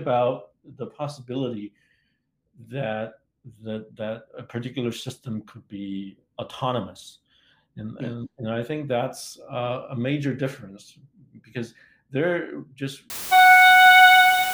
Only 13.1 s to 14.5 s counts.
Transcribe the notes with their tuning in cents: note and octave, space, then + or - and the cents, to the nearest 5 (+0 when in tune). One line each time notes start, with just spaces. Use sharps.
F#5 +0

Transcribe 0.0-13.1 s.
about the possibility that, that that a particular system could be autonomous. And, yeah. and, and, I think that's uh, a major difference because they're just